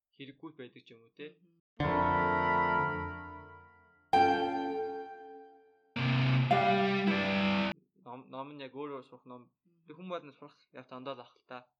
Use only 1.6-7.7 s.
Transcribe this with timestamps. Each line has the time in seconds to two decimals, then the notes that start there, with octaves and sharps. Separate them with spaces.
1.80 F2 D3 A3 A#4 B5
4.13 C#4 F4 A4 G5
5.97 C3 A#3
6.51 G3 G4 F5
7.08 G2 E4 D5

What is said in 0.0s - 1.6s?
хэрэггүй байдаг юм уу те.